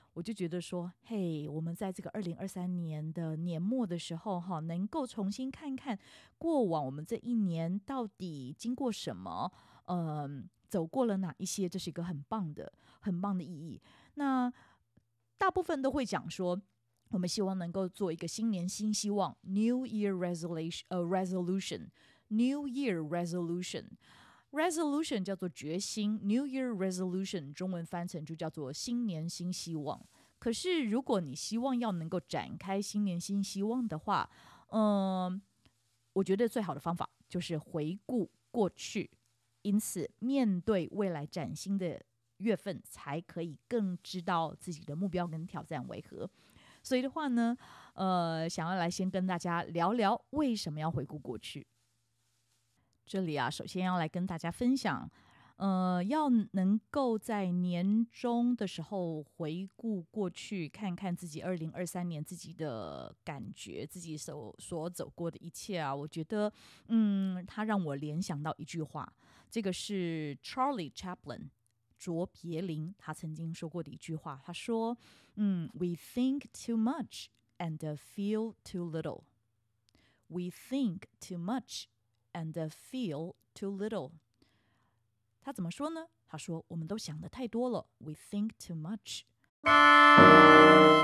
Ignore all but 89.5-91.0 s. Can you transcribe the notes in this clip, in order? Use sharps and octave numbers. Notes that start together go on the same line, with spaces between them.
D4 E5 C6 C#7
F#2 D#3